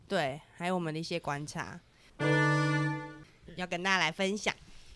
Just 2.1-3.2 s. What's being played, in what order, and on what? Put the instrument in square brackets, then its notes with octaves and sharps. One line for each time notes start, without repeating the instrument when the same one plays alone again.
[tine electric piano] D3 D#4 B4 [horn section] D4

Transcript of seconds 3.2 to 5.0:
要跟大家来分享。